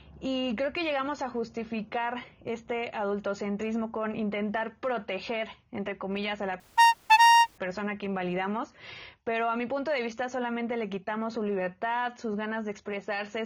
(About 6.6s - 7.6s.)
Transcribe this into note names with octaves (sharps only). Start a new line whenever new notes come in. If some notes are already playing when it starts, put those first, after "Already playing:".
A#5
A5
A#5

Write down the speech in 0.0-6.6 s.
Y creo que llegamos a justificar este adultocentrismo con intentar proteger, entre comillas, a la